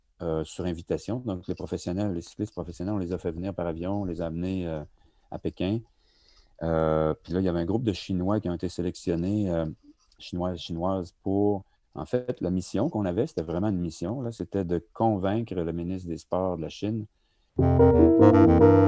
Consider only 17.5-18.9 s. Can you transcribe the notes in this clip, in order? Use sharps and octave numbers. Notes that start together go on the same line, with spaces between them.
F2 C3
F2 A#4
E2
E4
G#2 A#3
G2
E3
F2
G2 A#4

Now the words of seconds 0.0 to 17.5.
euh, sur invitation. Donc, les professionnels, les cyclistes professionnels, on les a fait venir par avion, on les a amenés euh, à Pékin. Euh, puis là, il y avait un groupe de Chinois qui ont été sélectionnés, Chinois Chinoises, pour. En fait, la mission qu'on avait, c'était vraiment une mission. Là, c'était de convaincre le ministre des Sports de la Chine